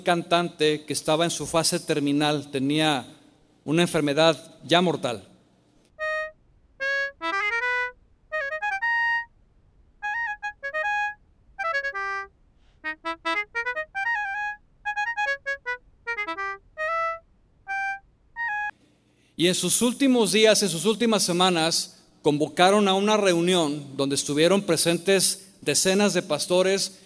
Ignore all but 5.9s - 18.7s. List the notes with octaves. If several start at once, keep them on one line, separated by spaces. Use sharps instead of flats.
D#5
C#5
E4
G4
G#4
A#4
B4
D#5
C#5
D#5
G#5
G5
A#5
G#5
A#5
G#5
G#5
C#5
D#5
G#5
G5
E5
C#5
C#5
G4
D#4
E4
E4
G#4
A#4
B4
D#5
G5
A#5
G#5
G5
G#5
G#5
G#5
A#5
G#5
C#5
C#5
B4
A#4
G#4
E4
G4
D#5
E5
G5
A#5
G#5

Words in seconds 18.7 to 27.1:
Y en sus últimos días, en sus últimas semanas, convocaron a una reunión donde estuvieron presentes decenas de pastores.